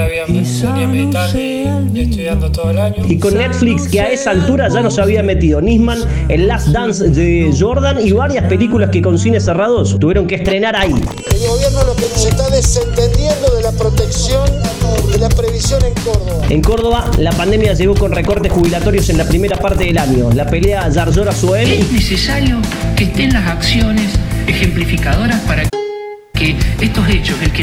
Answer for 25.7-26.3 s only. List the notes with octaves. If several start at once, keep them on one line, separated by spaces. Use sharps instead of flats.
G#4